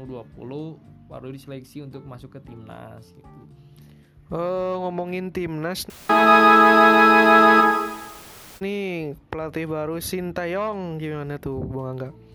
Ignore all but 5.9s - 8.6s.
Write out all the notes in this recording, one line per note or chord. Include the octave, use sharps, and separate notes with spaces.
A3 E4 G#4 G#5 D#6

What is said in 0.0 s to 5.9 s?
U20 baru diseleksi untuk masuk ke timnas gitu Oh, ngomongin timnas